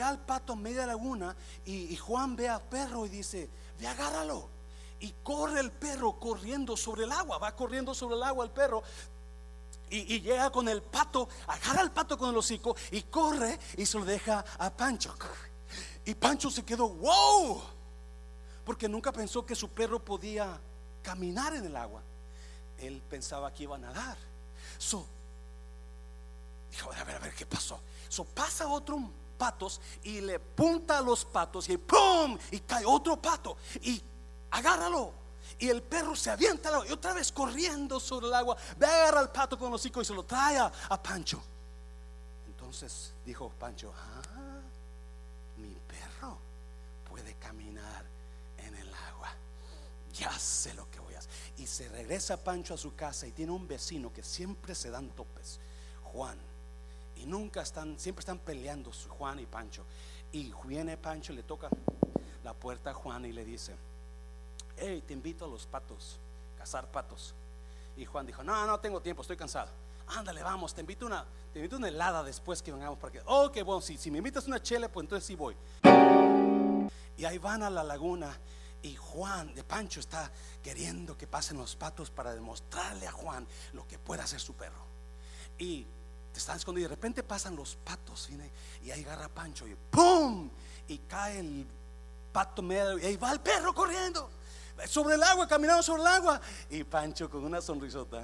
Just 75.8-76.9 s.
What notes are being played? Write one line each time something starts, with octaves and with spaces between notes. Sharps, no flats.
G#3 C#4 F#4 G4 A#4 D5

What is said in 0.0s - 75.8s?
al pato en media laguna y, Juan ve al perro y dice, ve agárralo. Y corre el perro corriendo sobre el agua, va corriendo sobre el agua el perro. Y, llega con el pato, agarra al pato con el hocico y corre y se lo deja a Pancho. Y Pancho se quedó, wow, porque nunca pensó que su perro podía caminar en el agua. Él pensaba que iba a nadar. So, dijo, a ver, a ver, ¿qué pasó? So pasa otro patos y le punta a los patos y ¡pum! Y cae otro pato y agárralo. Y el perro se avienta y otra vez corriendo sobre el agua. Ve a agarrar al pato con los hocico y se lo trae a, Pancho. Entonces dijo Pancho: ah, mi perro puede caminar en el agua. Ya sé lo que voy a hacer. Y se regresa Pancho a su casa y tiene un vecino que siempre se dan topes, Juan. Y nunca están, siempre están peleando Juan y Pancho. Y viene Pancho, le toca la puerta a Juan y le dice, hey, te invito a los patos, cazar patos. Y Juan dijo, no, no tengo tiempo, estoy cansado. Ándale, vamos, te invito una, te invito una helada después que vengamos para que, oh, qué bueno, si, si me invitas una chela, pues entonces sí voy.